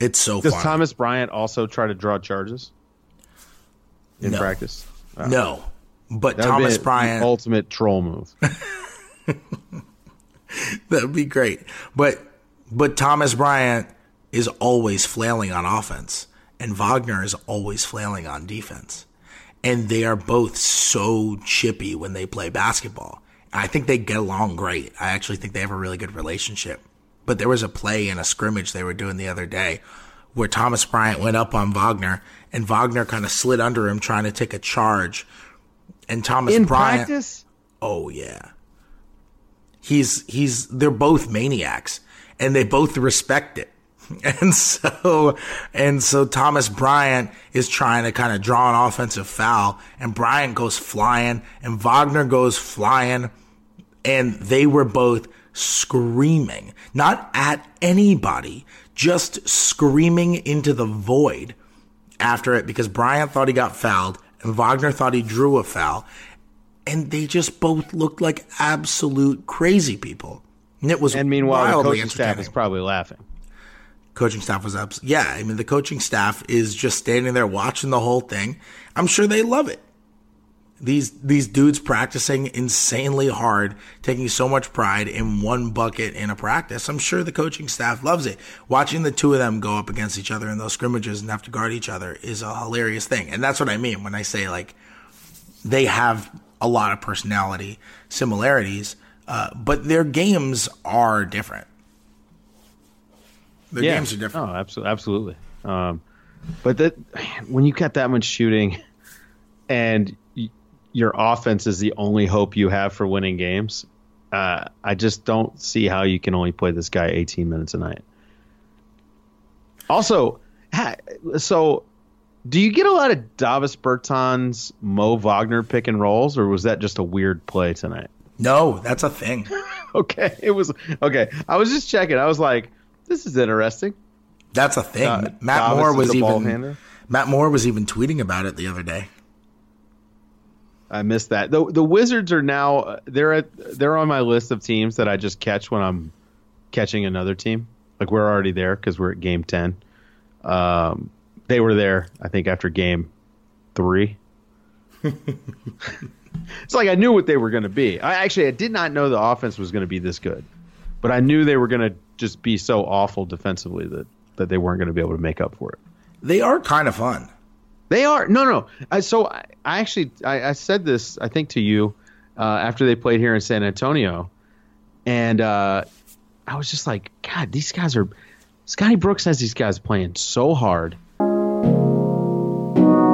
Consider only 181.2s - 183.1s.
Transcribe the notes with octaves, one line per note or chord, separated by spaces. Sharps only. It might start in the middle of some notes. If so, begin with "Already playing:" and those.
Already playing: G#3 C#4 F4 G#4
C#3 F3 A#3
F#3 B3 D#4 F#4